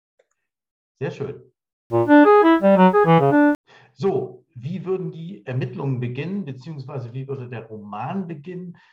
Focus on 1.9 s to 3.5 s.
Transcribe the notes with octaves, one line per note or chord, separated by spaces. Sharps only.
A#2
D4
G#4
E4
G3
F#3
G#4
E3
C#3
D4